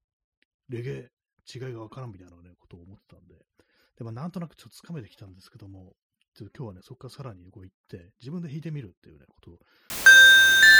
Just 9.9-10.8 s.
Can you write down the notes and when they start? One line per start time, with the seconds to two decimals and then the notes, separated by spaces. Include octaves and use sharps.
10.06 G6
10.63 A6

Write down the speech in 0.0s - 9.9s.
レゲエ、違いがわからんみたいなね、ことを思ってたんで。で、まあ、なんとなくちょっとつかめてきたんですけども、ちょっと今日はね、そこからさらにこう行って、自分で弾いてみるっていうね、ことを